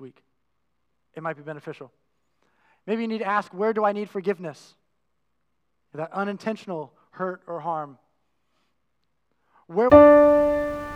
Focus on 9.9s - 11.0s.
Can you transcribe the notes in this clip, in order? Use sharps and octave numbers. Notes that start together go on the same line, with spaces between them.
D4 D5